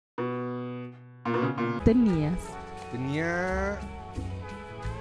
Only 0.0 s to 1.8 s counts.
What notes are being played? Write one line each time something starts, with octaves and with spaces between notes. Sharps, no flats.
B2
A#2
B2
C#3
A#2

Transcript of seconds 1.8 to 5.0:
tenías? Tenía